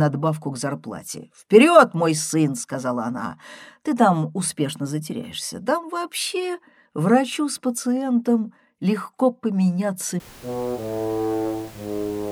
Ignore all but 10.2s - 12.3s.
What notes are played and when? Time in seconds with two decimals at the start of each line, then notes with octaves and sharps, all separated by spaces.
10.44 B2
10.77 A2
11.75 G#2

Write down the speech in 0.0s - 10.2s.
надбавку к зарплате. «Вперед, мой сын!»— сказала она. «Ты там успешно затеряешься. Там вообще врачу с пациентом легко поменяться